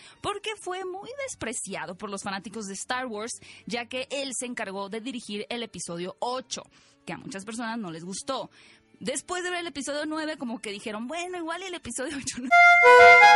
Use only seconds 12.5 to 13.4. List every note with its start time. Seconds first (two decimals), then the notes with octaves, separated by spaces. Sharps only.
12.52 F5
12.84 B4
12.99 F5
13.21 G#5